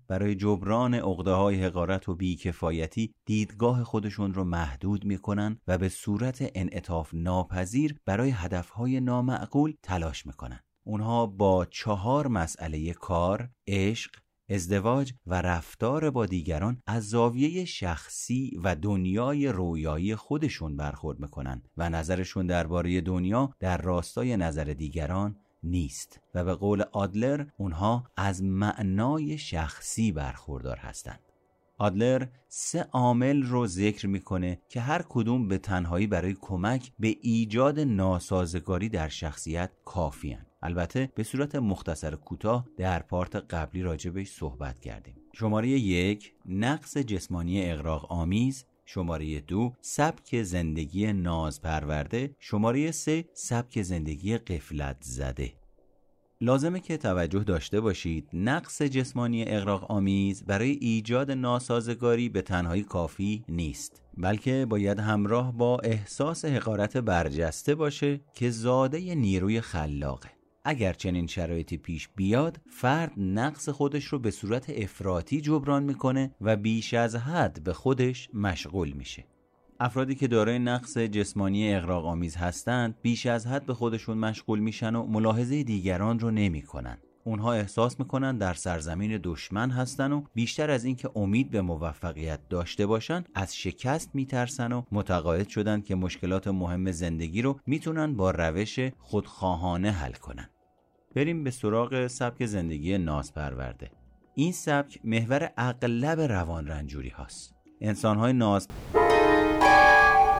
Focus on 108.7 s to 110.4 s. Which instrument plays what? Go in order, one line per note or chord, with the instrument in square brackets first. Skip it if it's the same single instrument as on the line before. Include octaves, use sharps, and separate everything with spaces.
[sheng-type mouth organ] F4 D#5 [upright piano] G#4 A4 B5
[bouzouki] D#4
[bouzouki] F#4 A4 D5 [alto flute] G5 [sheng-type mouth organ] G#5 [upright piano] B5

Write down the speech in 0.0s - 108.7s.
برای جبران عقده های حقارت و بیکفایتی دیدگاه خودشون رو محدود می‌کنن و به صورت انعطاف ناپذیر برای هدفهای نامعقول تلاش می‌کنن. اونها با چهار مسئله کار، عشق، ازدواج و رفتار با دیگران از زاویه شخصی و دنیای رویایی خودشون برخورد می‌کنن و نظرشون درباره دنیا در راستای نظر دیگران نیست و به قول آدلر اونها از معنای شخصی برخوردار هستند. آدلر سه عامل رو ذکر می‌کنه که هر کدوم به تنهایی برای کمک به ایجاد ناسازگاری در شخصیت کافیان البته به صورت مختصر کوتاه در پارت قبلی راجبش صحبت کردیم. شماره یک نقص جسمانی اقراق آمیز شماره دو سبک زندگی ناز پرورده شماره سه سبک زندگی قفلت زده. لازمه که توجه داشته باشید نقص جسمانی اقراق آمیز برای ایجاد ناسازگاری به تنهایی کافی نیست بلکه باید همراه با احساس حقارت برجسته باشه که زاده نیروی خلاقه. اگر چنین شرایطی پیش بیاد فرد نقص خودش رو به صورت افراطی جبران می‌کنه و بیش از حد به خودش مشغول میشه. افرادی که دارای نقص جسمانی اغراق آمیز هستند بیش از حد به خودشون مشغول میشن و ملاحظه دیگران رو نمی‌کنن. اونها احساس می‌کنن در سرزمین دشمن هستن و بیشتر از اینکه امید به موفقیت داشته باشن از شکست میترسن و متقاعد شدن که مشکلات مهم زندگی رو می‌تونن با روش خودخواهانه حل کنن. بریم به سراغ سبک زندگی ناز پرورده این سبک محور اغلب روان رنجوری هاست. انسان های ناز